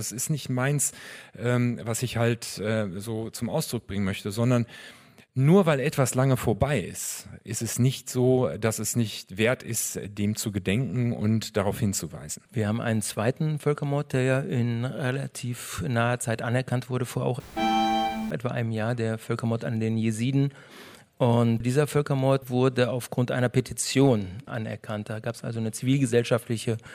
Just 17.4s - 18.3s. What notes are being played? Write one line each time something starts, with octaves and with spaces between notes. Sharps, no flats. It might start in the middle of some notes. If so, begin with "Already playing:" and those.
A3 E4 G5